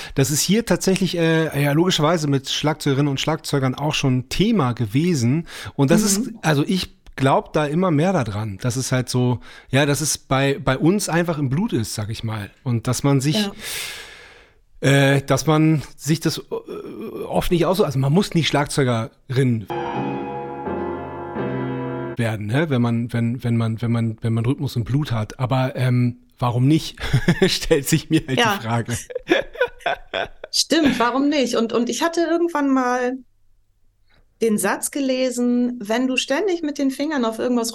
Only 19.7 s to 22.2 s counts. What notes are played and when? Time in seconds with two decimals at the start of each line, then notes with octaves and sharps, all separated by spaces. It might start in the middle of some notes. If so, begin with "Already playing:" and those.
Already playing: C#2 C#3 F3 G5 G#5
19.86 A#5
19.94 C#2 C#3 G3 G#5
20.65 F2 C#3 G3 C4 F4
21.35 C#2 C3 G3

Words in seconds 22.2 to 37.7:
werden, ne? wenn man, wenn, wenn man, wenn man, wenn man Rhythmus und Blut hat. Aber ähm, warum nicht? Stellt sich mir halt ja. die Frage. Stimmt, warum nicht? Und, und ich hatte irgendwann mal den Satz gelesen, wenn du ständig mit den Fingern auf irgendwas